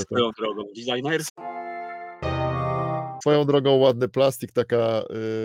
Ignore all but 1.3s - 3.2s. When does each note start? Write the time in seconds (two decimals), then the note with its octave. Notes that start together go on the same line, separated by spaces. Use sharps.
1.37 F3 B3 A4 F5 G#5
2.22 E2 C3 G3 A3 D#5
2.51 F5 C#6 D6
2.76 C4 D#4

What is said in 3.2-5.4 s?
Swoją drogą ładny plastik, taka